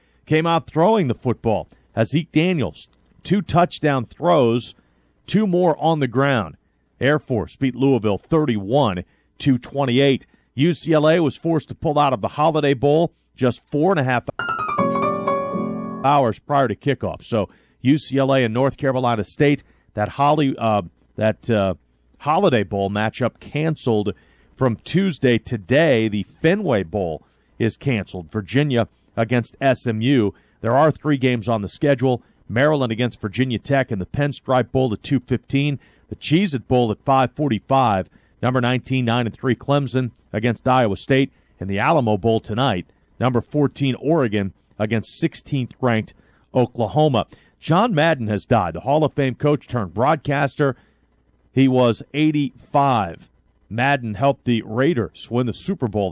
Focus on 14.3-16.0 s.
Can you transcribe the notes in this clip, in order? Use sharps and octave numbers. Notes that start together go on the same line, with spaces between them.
F6
E6
D#6
D6
C3 F3 A3 C#5 C#6
C#6
D5 D6
C#5 C#6
C3 F3 A3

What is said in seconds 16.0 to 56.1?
hours prior to kickoff. So UCLA and North Carolina State, that Holly, uh, that uh, Holiday Bowl matchup canceled from Tuesday. Today, the Fenway Bowl is canceled. Virginia against SMU. There are three games on the schedule. Maryland against Virginia Tech and the Pinstripe Bowl at 215. The Cheez It Bowl at 545. Number 19, 9 and 3 Clemson against Iowa State. And the Alamo Bowl tonight. Number 14 Oregon against 16th ranked Oklahoma. John Madden has died. The Hall of Fame coach turned broadcaster. He was 85. Madden helped the Raiders win the Super Bowl